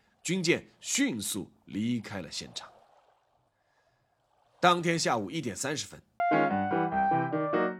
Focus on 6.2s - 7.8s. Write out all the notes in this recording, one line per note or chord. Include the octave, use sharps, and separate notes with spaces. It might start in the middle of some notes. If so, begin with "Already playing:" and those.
Already playing: F5
D#3 G#3 C#4 F4
G2 F#5
E3 G3
C2 G5
C3 E3
D#3 D5
F#3 A#3 D#4 F#4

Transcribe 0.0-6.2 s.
军舰迅速离开了现场。当天下午一点三十分，